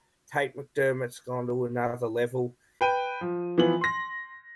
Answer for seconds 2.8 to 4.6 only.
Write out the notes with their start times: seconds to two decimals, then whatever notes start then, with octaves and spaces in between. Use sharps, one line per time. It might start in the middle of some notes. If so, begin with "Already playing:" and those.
2.81 B4 G5 D#7
3.21 F3
3.58 E3 F3 B3 F#7
3.81 C6 A#6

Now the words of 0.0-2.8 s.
Tate McDermott's gone to another level.